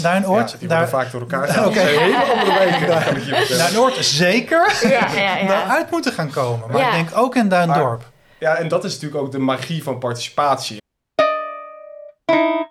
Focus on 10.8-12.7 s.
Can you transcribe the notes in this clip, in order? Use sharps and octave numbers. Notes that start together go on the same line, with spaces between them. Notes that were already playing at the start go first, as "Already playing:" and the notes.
D5 D#5
D#4 E4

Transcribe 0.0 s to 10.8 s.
Duinoord. Ja, die daar, vaak door elkaar. Dat zijn hele andere. Duinoord zeker Ja, ja, ja. daaruit moeten gaan komen. Maar Ja. ik denk ook in Duindorp. Ja, en dat is natuurlijk ook de magie van participatie.